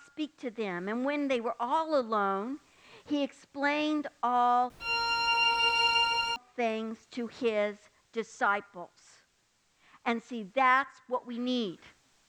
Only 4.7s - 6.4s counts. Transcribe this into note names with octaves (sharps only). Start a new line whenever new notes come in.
A#4 F6